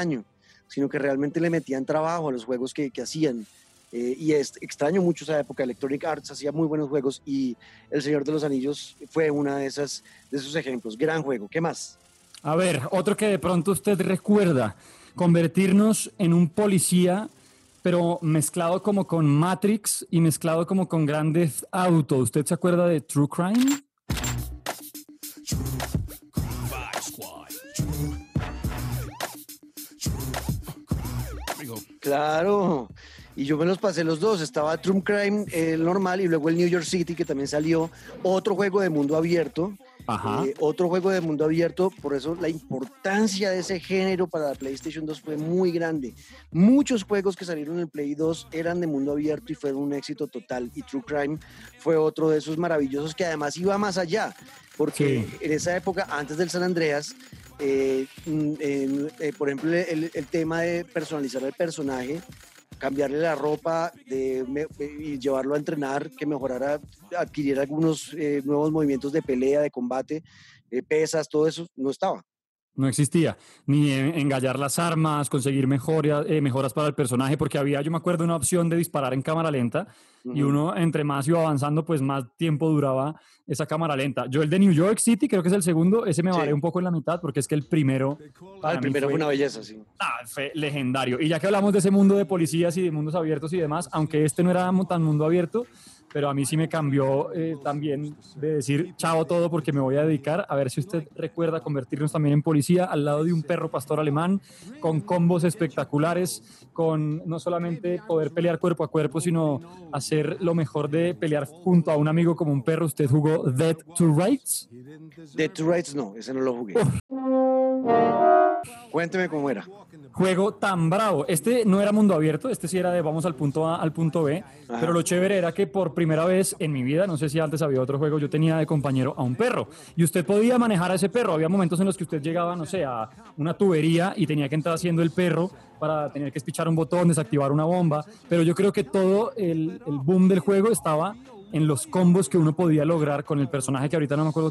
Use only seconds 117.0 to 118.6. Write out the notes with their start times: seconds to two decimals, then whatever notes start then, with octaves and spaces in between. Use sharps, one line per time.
117.12 C4
117.83 G#2 B2 D3 D#3 G3 A#3
118.16 D#4 E4 F#4 D#5 F5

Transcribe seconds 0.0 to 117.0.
año, sino que realmente le metían trabajo a los juegos que, que hacían. Eh, y es, extraño mucho esa época. Electronic Arts hacía muy buenos juegos y El Señor de los Anillos fue una de, de esos ejemplos. Gran juego. ¿Qué más? A ver, otro que de pronto usted recuerda, convertirnos en un policía, pero mezclado como con Matrix y mezclado como con Grand Theft Auto. ¿Usted se acuerda de True Crime? Claro. Y yo me los pasé los dos. Estaba True Crime, el normal, y luego el New York City, que también salió. Otro juego de mundo abierto. Ajá. Eh, otro juego de mundo abierto, por eso la importancia de ese género para la PlayStation 2 fue muy grande. Muchos juegos que salieron en Play 2 eran de mundo abierto y fueron un éxito total. Y True Crime fue otro de esos maravillosos que además iba más allá, porque Sí. en esa época, antes del San Andreas, eh, mm, eh, eh, por ejemplo, el, el tema de personalizar el personaje, cambiarle la ropa de, me- y llevarlo a entrenar, que mejorara, adquirir algunos eh, nuevos movimientos de pelea, de combate, eh, pesas, todo eso no estaba. No existía. Ni en- engallar las armas, conseguir mejoras, eh, mejoras para el personaje, porque había, yo me acuerdo, una opción de disparar en cámara lenta y uno entre más iba avanzando, pues más tiempo duraba esa cámara lenta. Yo el de New York City, creo que es el segundo, ese me Sí. varé un poco en la mitad, porque es que el primero... Ah, el primero fue- fue una belleza, sí. Ah, fue legendario. Y ya que hablamos de ese mundo de policías y de mundos abiertos y demás, aunque este no era tan mundo abierto, pero a mí sí me cambió eh, también de decir chao todo porque me voy a dedicar a ver si usted recuerda convertirnos también en policía al lado de un perro pastor alemán con combos espectaculares, con no solamente poder pelear cuerpo a cuerpo, sino hacer lo mejor de pelear junto a un amigo como un perro. Usted jugó Dead to Rights. Dead to Rights no, ese no lo jugué.